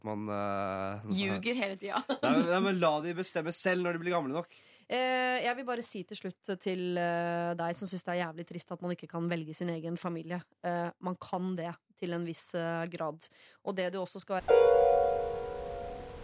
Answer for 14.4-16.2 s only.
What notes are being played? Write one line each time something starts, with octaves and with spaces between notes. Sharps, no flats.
G#4 A#4 B4 C#5 F5 F#5